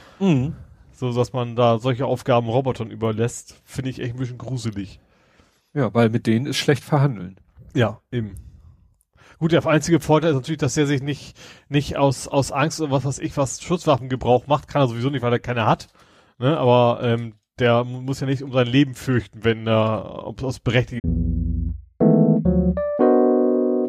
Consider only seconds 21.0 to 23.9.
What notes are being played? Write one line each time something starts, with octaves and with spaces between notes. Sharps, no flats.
A#1 E2
D#3 E3 G#3 A3 B3
D2 F3 F#3
D5
B3 D4 F#4 A#4 C5 D#5